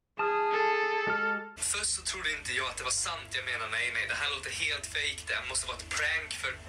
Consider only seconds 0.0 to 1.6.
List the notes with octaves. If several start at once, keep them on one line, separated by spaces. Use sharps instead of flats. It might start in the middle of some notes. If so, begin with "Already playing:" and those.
G#4 A5 D#6 F6
A4
G#3 G4 F6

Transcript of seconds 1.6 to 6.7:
Först så trodde inte jag att det var sant. Jag menar, nej, nej, det här låter helt fejk. Det här måste vara ett prank för